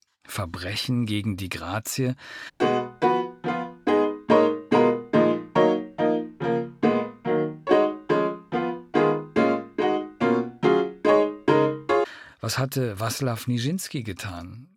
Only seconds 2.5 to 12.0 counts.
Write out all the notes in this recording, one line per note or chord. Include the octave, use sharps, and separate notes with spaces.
B2 G#3 B3 F#4
F3 B3 F#4 B4
F3 B3 F4
G#3 B3 D#4 G#4
A#2 G#3 D#4 A#4 C#5
B2 G#3 B3 F4 A#4
A#2 F3 G#3 D#4
F#3 A#3 D#4 A#4 C#5
F3 A#3 D#4
C#3 F3 A#3
A#2 G#3 B3
D#3 F#3 A#3
G#3 D#4 F#4 C#5
F3 G#3 C#4
F3 B3 F4
D#3 G#3 B3 F4 G#4
A#2 G#3 C#4 F4
G#3 D#4 F#4
B2 A#3 C#4 F4
F#3 C#4 F4 G#4
G#3 D#4 G#4 C#5
C#3 G#3 D#4 A#4
F4 G#4 C#5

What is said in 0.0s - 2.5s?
Verbrechen gegen die Grazie.